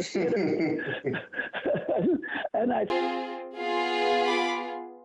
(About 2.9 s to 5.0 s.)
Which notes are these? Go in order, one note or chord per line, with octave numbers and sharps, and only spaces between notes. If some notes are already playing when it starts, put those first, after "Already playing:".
Already playing: C4 F4 G#4
B3 F4 G#4
B5 D6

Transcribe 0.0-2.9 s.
theater. and I